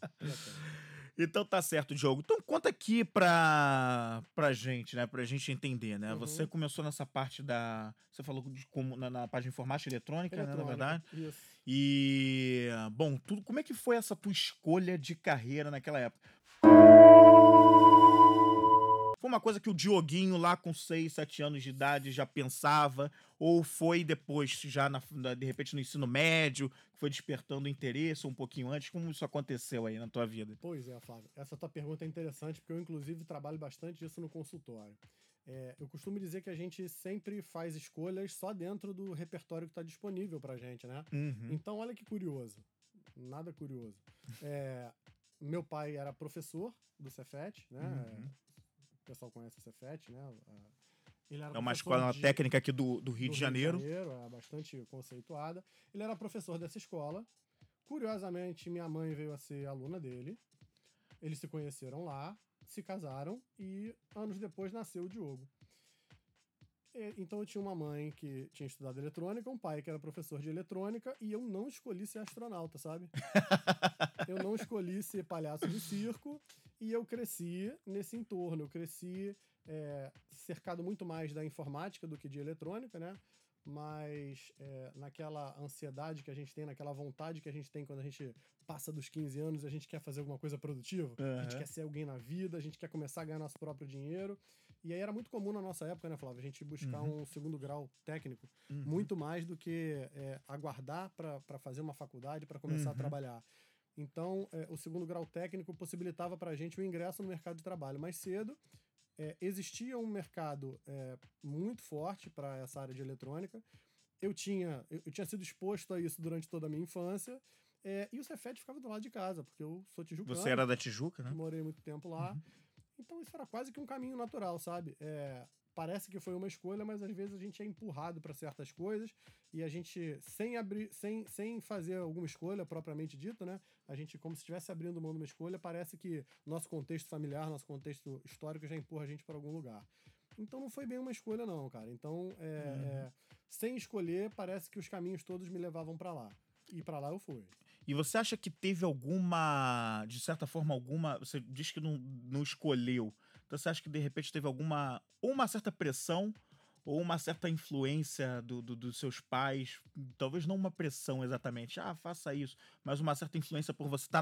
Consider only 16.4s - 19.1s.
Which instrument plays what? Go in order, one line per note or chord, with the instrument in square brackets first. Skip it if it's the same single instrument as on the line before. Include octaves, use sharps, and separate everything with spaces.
[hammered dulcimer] A2 [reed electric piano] D#4 E4 [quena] B5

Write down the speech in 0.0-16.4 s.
Já tem. Então tá certo, Diogo. Então conta aqui pra, pra gente, né? Pra gente entender, né? Uhum. Você começou nessa parte da. Você falou de como, na, na de informática eletrônica, né? Na Eletrônica, verdade. Isso. E, bom, tudo, como é que foi essa tua escolha de carreira naquela época?